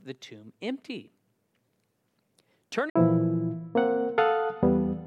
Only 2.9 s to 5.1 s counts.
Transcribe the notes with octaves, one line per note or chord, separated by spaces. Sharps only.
A#2 E3 F3 E4
A#3 C4 F#5
A4 F5 F#5 A5 D#6 F#6
E2 G3 B3